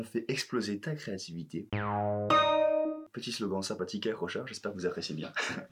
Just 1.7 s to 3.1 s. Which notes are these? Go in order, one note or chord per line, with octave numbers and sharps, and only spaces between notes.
G#2
D#4 D5 D#6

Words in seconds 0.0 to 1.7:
fait exploser ta créativité.